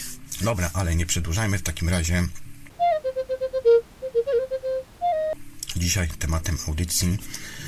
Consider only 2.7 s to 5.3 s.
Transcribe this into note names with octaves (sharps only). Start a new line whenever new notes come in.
F5
D#5
C5
C5
C5
C5
C5
A#4
C5
A#4
C#5
A#4
C5
C5
C5
F5
D#5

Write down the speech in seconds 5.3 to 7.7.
Dzisiaj tematem audycji